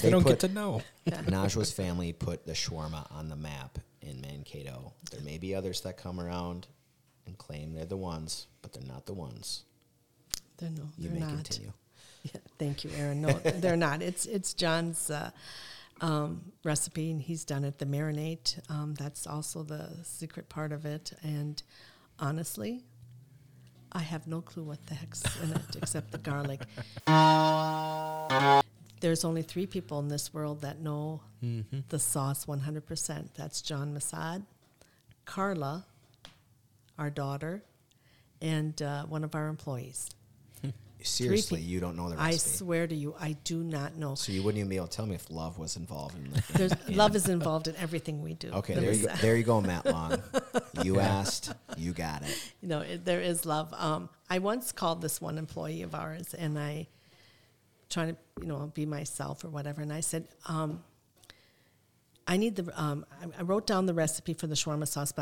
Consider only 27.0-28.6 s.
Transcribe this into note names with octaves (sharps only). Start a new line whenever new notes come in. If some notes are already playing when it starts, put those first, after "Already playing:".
D#3
C3
C#3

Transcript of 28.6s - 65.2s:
There's only three people in this world that know the sauce 100%. That's John Massad, Carla, our daughter, and uh, one of our employees. Seriously, you don't know the recipe. I swear to you, I do not know. so you wouldn't even be able to tell me if love was involved in the There's, love is involved in everything we do. Okay, There you go. There you go, Matt Long. You asked, you got it. you know, it, there is love. Um, I once called this one employee of ours, and I trying to, you know, be myself or whatever, and I said, um, "I need the." Um, I, I wrote down the recipe for the shawarma sauce, but